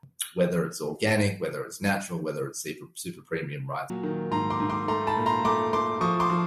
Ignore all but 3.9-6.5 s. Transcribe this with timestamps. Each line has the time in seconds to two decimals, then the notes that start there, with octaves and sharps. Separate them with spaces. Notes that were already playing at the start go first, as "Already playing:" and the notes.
Already playing: A#2 F#3
4.03 D#3
4.31 G#2 A#5 C6
4.50 C6 D6
4.60 G#2
4.70 C6 D6
4.88 A3 A#5 C6
5.07 A5 B5
5.16 A#2
5.26 A#5 C6
5.45 A3 C6 D6
5.73 A3 C6 D6
6.01 F3 C#6 D#6
6.20 C6 D6
6.30 F3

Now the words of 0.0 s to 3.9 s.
whether it's organic, whether it's natural, whether it's super, super premium, right?